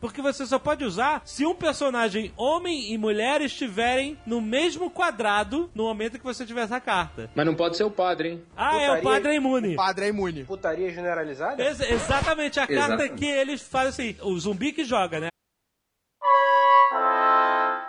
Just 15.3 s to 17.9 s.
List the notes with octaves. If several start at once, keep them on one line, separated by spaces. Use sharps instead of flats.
C#5 B5
C4 E4 F4 A4 D#5